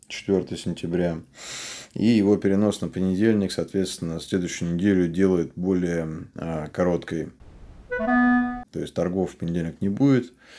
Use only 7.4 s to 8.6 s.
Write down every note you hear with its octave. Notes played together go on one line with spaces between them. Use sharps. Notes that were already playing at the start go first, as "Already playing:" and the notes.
B4
A3
B3